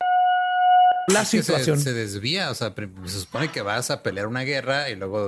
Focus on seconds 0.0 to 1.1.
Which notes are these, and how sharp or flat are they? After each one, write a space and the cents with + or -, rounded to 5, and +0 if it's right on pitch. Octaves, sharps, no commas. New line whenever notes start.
F#5 -30